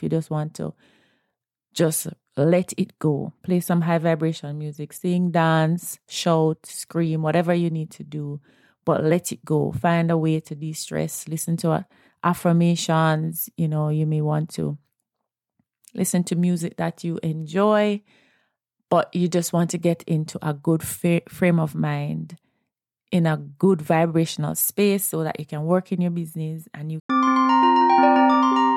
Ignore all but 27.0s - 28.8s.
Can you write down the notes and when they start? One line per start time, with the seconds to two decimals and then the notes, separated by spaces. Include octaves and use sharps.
27.09 C4 D6
27.23 C6
27.27 C4
27.36 C6
27.45 C4 A#5
27.63 F4 A#5
27.76 F4 A#5
27.90 G5
27.98 C4
28.03 D5
28.16 C4 A#5
28.30 C4 D6
28.43 C6
28.51 G4 A#5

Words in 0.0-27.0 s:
You just want to just let it go. Play some high vibration music, sing, dance, shout, scream, whatever you need to do, but let it go. Find a way to de stress. Listen to affirmations. You know, you may want to listen to music that you enjoy, but you just want to get into a good frame of mind in a good vibrational space so that you can work in your business and you